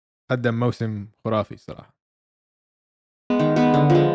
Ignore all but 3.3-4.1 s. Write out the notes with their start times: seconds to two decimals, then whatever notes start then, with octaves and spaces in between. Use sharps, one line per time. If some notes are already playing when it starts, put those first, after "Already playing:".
Already playing: G#3 B3
3.39 D#3
3.56 G#3 B3
3.74 D3
3.90 F3
3.95 G#3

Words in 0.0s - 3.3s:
قدم موسم خرافي صراحة.